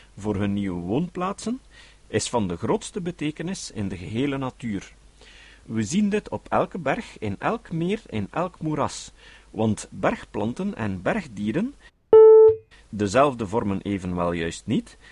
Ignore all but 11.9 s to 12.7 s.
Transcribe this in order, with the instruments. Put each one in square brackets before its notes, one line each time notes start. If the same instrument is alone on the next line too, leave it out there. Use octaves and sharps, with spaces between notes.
[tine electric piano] A4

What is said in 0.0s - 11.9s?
voor hun nieuwe woonplaatsen, is van de grootste betekenis in de gehele natuur. We zien dit op elke berg, in elk meer, in elk moeras, want bergplanten en bergdieren,